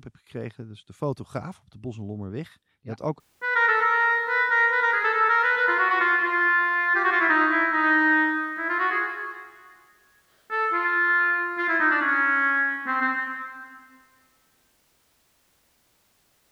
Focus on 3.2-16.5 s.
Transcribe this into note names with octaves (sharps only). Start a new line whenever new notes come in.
B4
A#4
A4
A#4
B4
A#4
B4
A#4
G#4
A4
A4
A#4
B4
B4
F4
F#4
F#4
F4
F4
G4
F#4
F4
E4
D#4
E4
D#4
E4
F4
F#4
G#4
A4
F4
F4
E4
D#4
D4
C#4
C4
C4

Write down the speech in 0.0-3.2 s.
heb gekregen. Is de fotograaf op de Bos en Lommerweg. Die Ja. had ook